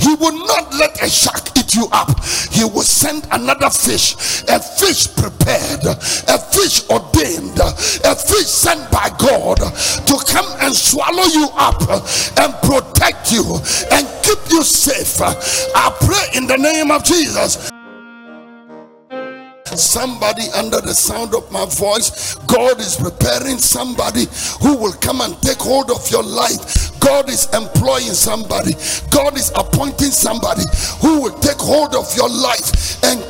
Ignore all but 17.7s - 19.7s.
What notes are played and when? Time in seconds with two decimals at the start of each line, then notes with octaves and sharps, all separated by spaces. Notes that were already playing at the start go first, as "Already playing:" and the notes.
Already playing: A#3
17.82 G2 F3 G#3
18.25 D#2 D#3 G3
18.68 D#2 D#3 G3
19.11 D2 C3 D#3 G#3 C4